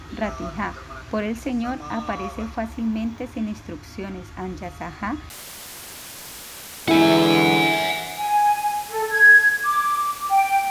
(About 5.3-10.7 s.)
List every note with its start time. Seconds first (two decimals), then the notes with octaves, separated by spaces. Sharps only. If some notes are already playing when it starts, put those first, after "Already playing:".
6.88 D3 E3 G#3 E4 F#5 G#5
8.18 G#5
8.89 A4
9.11 G#6
9.64 D6
10.30 G5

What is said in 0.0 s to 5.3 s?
Ratija, por el Señor aparece fácilmente sin instrucciones Anyasaha